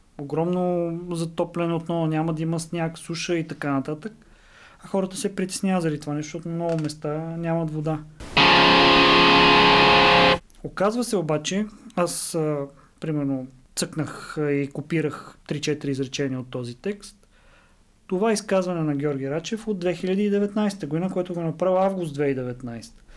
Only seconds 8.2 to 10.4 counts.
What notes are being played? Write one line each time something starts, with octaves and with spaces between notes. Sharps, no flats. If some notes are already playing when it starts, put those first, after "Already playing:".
C#3 F3